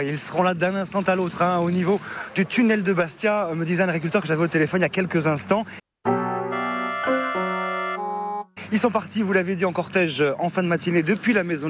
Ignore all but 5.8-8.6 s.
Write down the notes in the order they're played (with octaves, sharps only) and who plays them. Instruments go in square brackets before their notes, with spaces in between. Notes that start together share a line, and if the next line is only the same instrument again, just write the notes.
[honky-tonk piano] B2 F#3 G4 [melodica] A4
[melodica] D5 E5 F5
[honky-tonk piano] C4 F#6
F#3
[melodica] G#3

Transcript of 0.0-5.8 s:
Ils seront là d'un instant à l'autre, hein, au niveau du tunnel de Bastia, me disait un agriculteur que j'avais au téléphone il y a quelques instants.